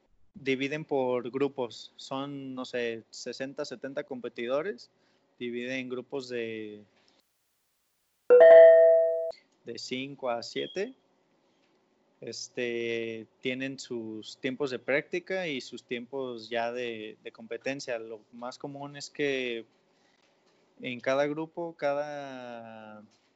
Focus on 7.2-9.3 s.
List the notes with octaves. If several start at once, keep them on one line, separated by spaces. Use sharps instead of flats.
B4
E5
E5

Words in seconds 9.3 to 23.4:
de 5 a 7. Este, tienen sus tiempos de práctica y sus tiempos ya de, de competencia. Lo más común es que en cada grupo, cada,